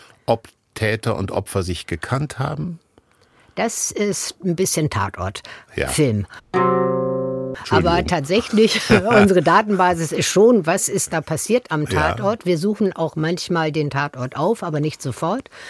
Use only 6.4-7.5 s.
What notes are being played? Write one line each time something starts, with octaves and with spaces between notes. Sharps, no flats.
C3 F#3